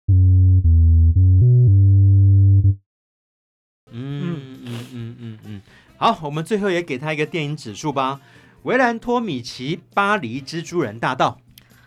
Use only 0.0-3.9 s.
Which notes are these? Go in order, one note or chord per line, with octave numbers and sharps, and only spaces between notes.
G2
F#2
E2
F#2
B2
G2
G2